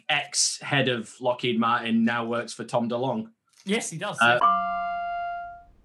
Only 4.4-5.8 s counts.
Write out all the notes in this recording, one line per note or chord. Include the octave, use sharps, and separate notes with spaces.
F5 C6 D6